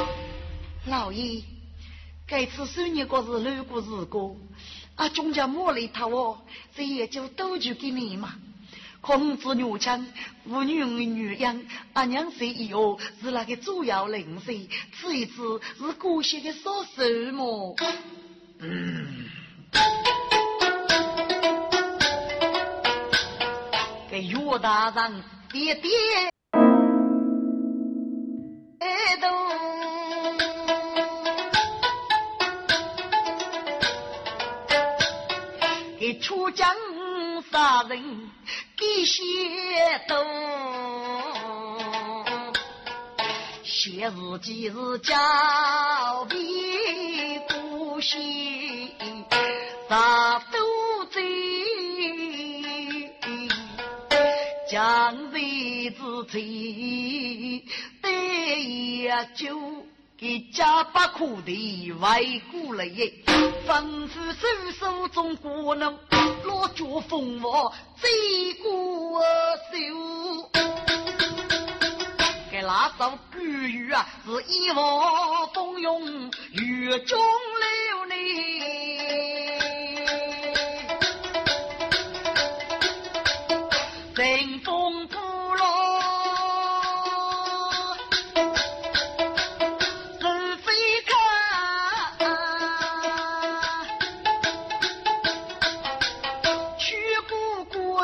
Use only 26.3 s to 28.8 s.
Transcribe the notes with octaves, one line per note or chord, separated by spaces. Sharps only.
A#3 C4 D#4 E4 E5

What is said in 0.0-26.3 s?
老爷。该次收你个是路过日过，啊，中家莫来他哦，这也就都就给你嘛。孔子女强，妇女女养，阿娘生以后是那个主要人士，此一次是姑息的少数么？嗯，给岳大人点点